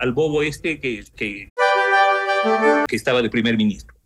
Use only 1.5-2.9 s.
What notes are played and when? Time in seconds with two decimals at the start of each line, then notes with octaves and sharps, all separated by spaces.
1.58 B4 D5 G5
1.75 G4
1.92 D5 G5
2.10 G4
2.27 D5 G5
2.45 A3
2.61 D4 A4